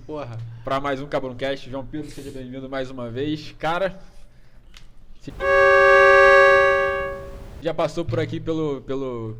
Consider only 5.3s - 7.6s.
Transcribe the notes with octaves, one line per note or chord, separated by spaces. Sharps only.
G4 C#5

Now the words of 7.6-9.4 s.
já passou por aqui pelo, pelo